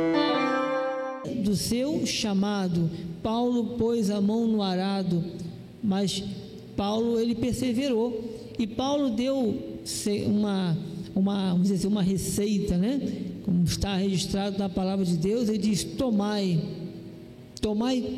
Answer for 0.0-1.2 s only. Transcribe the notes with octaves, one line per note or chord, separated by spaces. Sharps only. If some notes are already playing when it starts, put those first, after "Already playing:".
Already playing: E3
D4
B3
C4